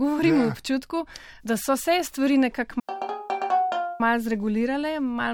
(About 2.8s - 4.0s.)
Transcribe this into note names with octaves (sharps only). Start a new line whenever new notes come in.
G4
G4
G#4
G4
G4
F#4
F4